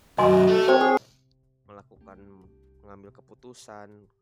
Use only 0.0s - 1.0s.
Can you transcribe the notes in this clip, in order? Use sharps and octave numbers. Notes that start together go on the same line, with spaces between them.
B1 F#2 F#4 D#5 G#5 C6
A3 A4
C4 C5 C#5
G#4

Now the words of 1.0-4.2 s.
melakukan mengambil keputusan